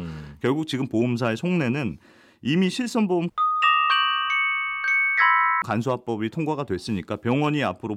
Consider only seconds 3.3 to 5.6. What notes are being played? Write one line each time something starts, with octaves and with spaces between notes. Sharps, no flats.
D#6
D6 D#6 A#6 E7 F7
C#6 G6 D7 F#7
C#7
G6 C#7
B5 C6 E6 G#6 A#6 B6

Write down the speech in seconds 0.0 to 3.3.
음. 결국 지금 보험사의 속내는 이미 실손보험